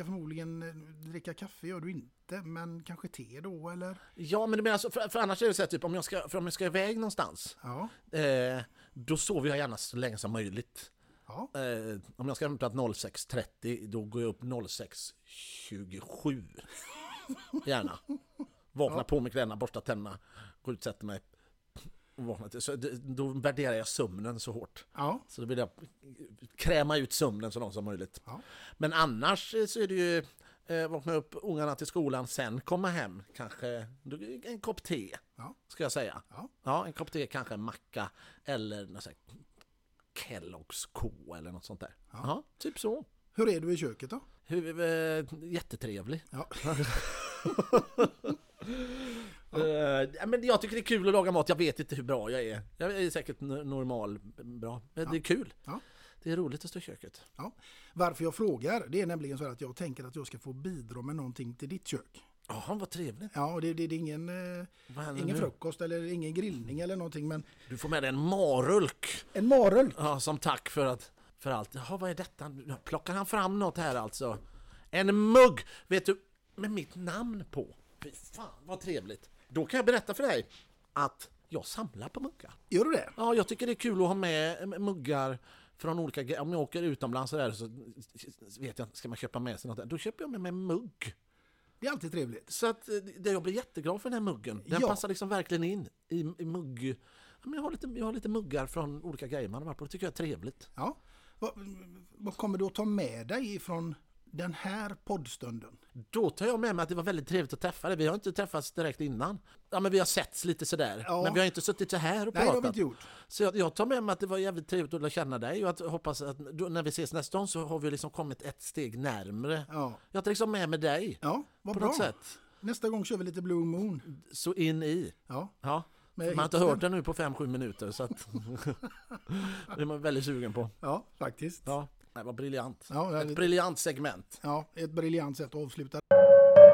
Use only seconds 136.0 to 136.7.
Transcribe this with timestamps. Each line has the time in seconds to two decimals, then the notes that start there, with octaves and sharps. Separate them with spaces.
136.11 C#5
136.56 D5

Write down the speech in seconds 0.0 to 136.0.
förmodligen eh, dricka kaffe, gör du inte, men kanske te då eller? Ja, men menar alltså, för, för annars är det så här, typ om jag ska, för om jag ska iväg någonstans, Ja. eh, då sover jag gärna så länge som möjligt. Ja. Eh, om jag ska hämta 06.30, då går jag upp 06.27. Gärna. Vaknar på mig kläderna, borstar tänderna, går ut, sätter mig. Till. Så då värderar jag sömnen så hårt. Ja. Så då vill jag kräma ut sömnen så långt som möjligt. Ja. Men annars eh, så är det ju eh, vakna upp ungarna till skolan, sen komma hem, kanske en kopp te, Ja. ska jag säga. Ja. en kopp te, kanske en macka eller något sånt Kellogg's K eller något sånt där. Ja, typ så. Hur är du i köket då? Hur, eh, jättetrevlig. Ja. Eh, men jag tycker det är kul att laga mat, jag vet inte hur bra jag är. Jag är säkert normal bra, men det är kul. Ja. Det är roligt att stå i köket. Ja. Varför jag frågar, det är nämligen så att jag tänker att jag ska få bidra med någonting till ditt kök. Jaha, vad trevligt. Ja, det, det, det är ingen, eh, ingen nu? frukost eller ingen grillning eller någonting, men Du får med dig en marulk. en marul. Ja, som tack för att för allt. Jaha, vad är detta? Plockar han fram något här alltså? En mugg! Vet du, med mitt namn på. Fy fan, vad trevligt. Då kan jag berätta för dig att jag samlar på muggar. Gör du det? Ja, jag tycker det är kul att ha med muggar från olika Om jag åker utomlands så, där, så vet jag, ska man köpa med sig något där, då köper jag med mig en mugg. Det är alltid trevligt. Så att eh, det, jag blir jätteglad för den här muggen. Den Ja. passar liksom verkligen in i, i mugg... Ja, men jag, har lite, jag har lite muggar från olika grejer man har varit på. Det tycker jag är trevligt. Ja. Vad, vad kommer du att ta med dig från den här poddstunden? Då tar jag med mig att det var väldigt trevligt att träffa dig. Vi har inte träffats direkt innan. Ja, men vi har setts lite sådär. Ja. Men vi har inte suttit så här och Nej, det har pratat. vi inte gjort. Så jag, jag tar med mig att det var jävligt trevligt att lära känna dig och att hoppas att då, när vi ses nästa gång så har vi liksom kommit ett steg närmre. Ja. Jag tar liksom med mig dig. Ja, vad på bra. något sätt. Nästa gång kör vi lite Blue Moon. Så in i. Ja. Ja. Man har inte hört den nu på 5-7 minuter så att det är man väldigt sugen på. Ja, faktiskt. Ja, det var briljant. Ja, Ett briljant segment. Ja, ett briljant sätt att avsluta